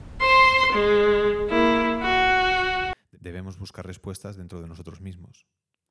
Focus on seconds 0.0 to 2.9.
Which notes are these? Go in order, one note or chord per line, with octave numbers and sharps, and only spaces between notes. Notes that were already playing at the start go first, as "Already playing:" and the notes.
C5 C6
G#3
A#3 E4
F#4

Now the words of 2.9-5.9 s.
debemos buscar respuestas dentro de nosotros mismos.